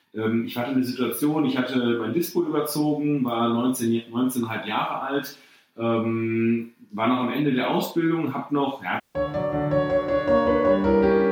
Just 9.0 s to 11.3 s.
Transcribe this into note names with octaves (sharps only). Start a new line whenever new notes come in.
D3 C#5
F#3 D5
D3 D5
D3 C#5
D4 C#5
D4 C#5
A#3 C#5
D4 B4
G3 C#5
E4 A#4
C#4 G4